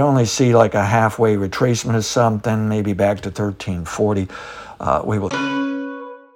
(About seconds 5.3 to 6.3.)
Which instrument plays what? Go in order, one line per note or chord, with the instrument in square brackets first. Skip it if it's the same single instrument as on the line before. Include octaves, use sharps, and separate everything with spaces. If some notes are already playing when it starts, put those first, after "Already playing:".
[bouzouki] C#4 B4